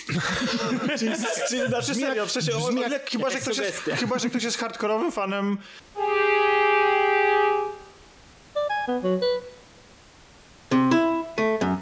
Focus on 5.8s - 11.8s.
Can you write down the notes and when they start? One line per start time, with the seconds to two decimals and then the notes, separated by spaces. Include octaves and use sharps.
5.97 G4 G#4
8.56 D5
8.70 G#5
8.88 B3
9.03 F#3
9.22 B4
10.71 C3
10.91 E4
11.38 A3
11.61 F#2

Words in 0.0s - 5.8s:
czyli, czyli, znaczy jak- serio, w sensie, o, brzmi o, jak- chyba, że ktoś jest, chyba, że ktoś jest hardkorowym fanem